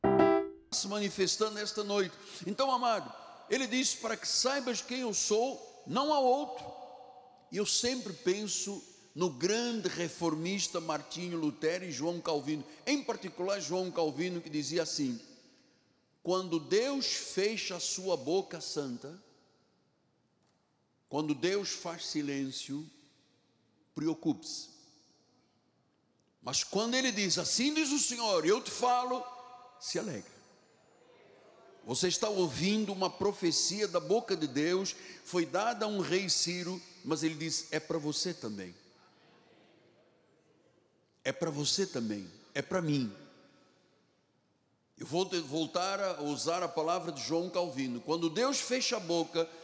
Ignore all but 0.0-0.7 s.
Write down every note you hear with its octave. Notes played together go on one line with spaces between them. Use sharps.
C2 E4 G4
E4 G4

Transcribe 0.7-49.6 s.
se manifestando esta noite. Então, amado, ele disse: para que saibas quem eu sou, não há outro. E eu sempre penso no grande reformista Martinho Lutero e João Calvino, em particular João Calvino, que dizia assim: quando Deus fecha a sua boca santa, quando Deus faz silêncio, preocupe-se mas quando ele diz, assim diz o Senhor, eu te falo, se alegra. Você está ouvindo uma profecia da boca de Deus, foi dada a um rei Ciro, mas ele diz: é para você também. É para você também, é para mim. Eu vou voltar a usar a palavra de João Calvino. Quando Deus fecha a boca,